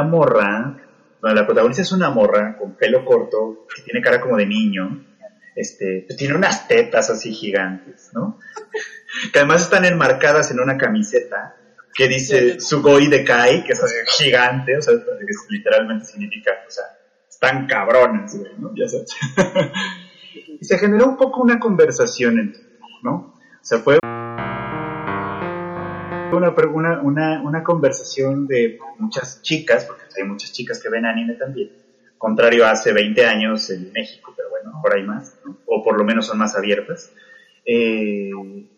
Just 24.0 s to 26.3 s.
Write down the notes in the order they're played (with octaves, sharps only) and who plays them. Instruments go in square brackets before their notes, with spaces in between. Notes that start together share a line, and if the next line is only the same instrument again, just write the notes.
[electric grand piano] A#2
C2
D#3
G2
F3
G1
F3